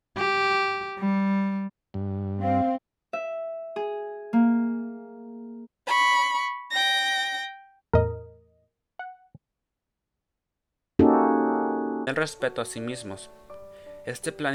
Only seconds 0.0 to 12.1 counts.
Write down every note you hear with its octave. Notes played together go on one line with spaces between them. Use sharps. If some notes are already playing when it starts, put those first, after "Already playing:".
G4
G3
G2
C4 F5
E5
G#4
A#3
B5 C#6
G5 A#6
E2 A2 A#4 D#5
F#5
A#3 C#4 D#4 F#4 G4 A4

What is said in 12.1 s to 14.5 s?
el respeto a sí mismos. Este plan